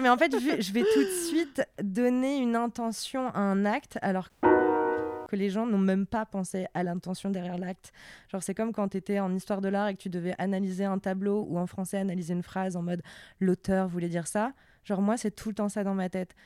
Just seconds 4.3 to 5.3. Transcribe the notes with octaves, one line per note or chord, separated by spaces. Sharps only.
D#4 F#4 A#4 B4 A5 A#5